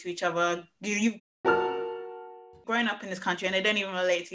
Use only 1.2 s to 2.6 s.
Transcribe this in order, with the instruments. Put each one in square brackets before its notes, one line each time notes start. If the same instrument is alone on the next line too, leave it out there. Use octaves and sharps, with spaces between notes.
[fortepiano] F#4 A#4 A5 F6